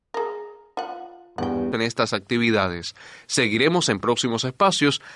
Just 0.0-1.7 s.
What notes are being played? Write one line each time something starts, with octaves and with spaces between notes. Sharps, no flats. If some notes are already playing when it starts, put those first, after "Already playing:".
G#4 A#4
F4 F#5
E2 G2 F#5 G5